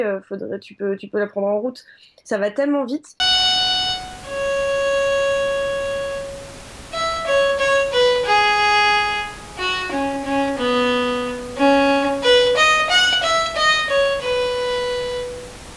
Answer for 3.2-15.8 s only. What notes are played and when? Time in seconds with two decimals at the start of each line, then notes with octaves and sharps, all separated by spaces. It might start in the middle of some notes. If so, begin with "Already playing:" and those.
Already playing: F#5
4.28 C#5
6.93 E5
7.26 C#5
7.59 C#5
7.92 B4
8.25 G#4
9.58 F#4
9.91 C#4
10.25 C#4
10.58 B3
11.57 C#4
12.23 B4
12.56 D#5
12.90 F#5
13.23 E5
13.56 D#5
13.89 C#5
14.22 B4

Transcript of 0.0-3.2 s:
euh, faudrait, tu peux, tu peux la prendre en route. Ça va tellement vite.